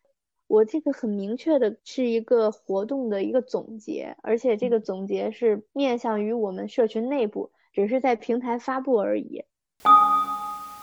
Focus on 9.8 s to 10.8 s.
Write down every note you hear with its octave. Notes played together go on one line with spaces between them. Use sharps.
G#5 D#6